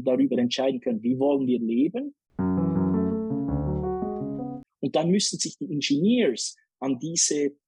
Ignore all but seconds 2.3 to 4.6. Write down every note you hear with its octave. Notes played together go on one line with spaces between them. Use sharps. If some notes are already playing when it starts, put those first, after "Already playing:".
F#2
E3
F#2
A3
A3
C#3
D2
F#3
F#4
G#3
C#3
B3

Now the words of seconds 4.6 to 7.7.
Und dann müssen sich die Engineers an diese